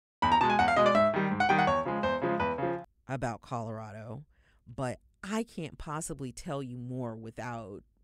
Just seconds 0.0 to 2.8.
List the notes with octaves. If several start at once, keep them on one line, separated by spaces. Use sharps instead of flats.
E2 B5
A#5
B2 G#3 A5
G#5
E2 F#5
F5
B2 G#3 D#5
D5
G#2 E5
D#3 G3
G#2
F#5
D#3 G3 G5
F#5
E2 C#5
C#3 F3 G#3
E2 C5
C#3 F3 G#3
E2 B4
C#3 F3